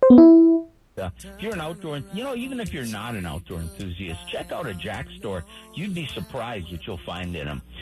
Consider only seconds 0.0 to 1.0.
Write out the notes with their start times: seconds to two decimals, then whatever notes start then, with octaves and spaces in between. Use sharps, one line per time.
0.03 C5
0.10 B3
0.18 E4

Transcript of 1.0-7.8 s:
Uh, if you're an outdoor, you know, even if you're not an outdoor enthusiast, check out a Jax store. You'd be surprised what you'll find in them.